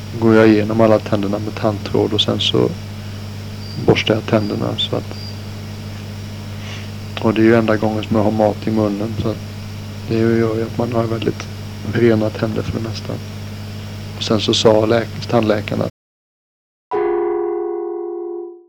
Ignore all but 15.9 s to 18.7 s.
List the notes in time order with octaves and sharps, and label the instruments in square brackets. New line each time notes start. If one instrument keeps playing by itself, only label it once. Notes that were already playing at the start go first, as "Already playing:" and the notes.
[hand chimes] F4 G4 G#4 F#5 B5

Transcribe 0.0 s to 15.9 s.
går jag igenom alla tänderna med tandtråd och sen så borstar jag tänderna så att och det är ju enda gången som jag har mat i munnen så att det gör ju att man har väldigt rena tänder för det mesta. Och sen så sa tandläkarna